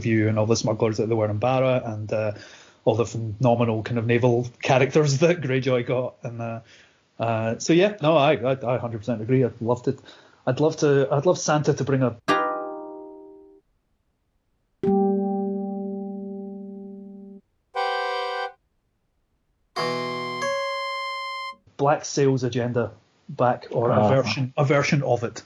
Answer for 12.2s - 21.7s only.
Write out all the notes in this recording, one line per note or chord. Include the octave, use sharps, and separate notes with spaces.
D#4 F4 G4 B4 G#5 A#5
G3 A3 A#3 G4
G4 B4 C5 F#5 G5
B2 E3 F#4 C6
C#5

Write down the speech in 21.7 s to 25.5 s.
black sails agenda back or a Ah. version a version of it.